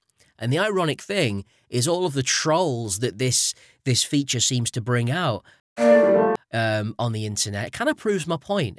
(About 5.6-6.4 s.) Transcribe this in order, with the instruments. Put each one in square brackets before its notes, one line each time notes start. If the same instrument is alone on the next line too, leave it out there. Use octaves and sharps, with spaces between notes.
[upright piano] A#3 [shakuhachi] D5
[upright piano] A3
G3
F3 A3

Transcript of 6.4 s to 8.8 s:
um, on the internet kind of proves my point.